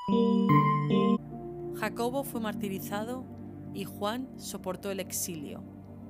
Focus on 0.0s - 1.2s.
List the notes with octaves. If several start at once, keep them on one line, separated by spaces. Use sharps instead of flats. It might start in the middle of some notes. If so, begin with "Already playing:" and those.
Already playing: B5
G3 A#3
D3 C6
G3 A#3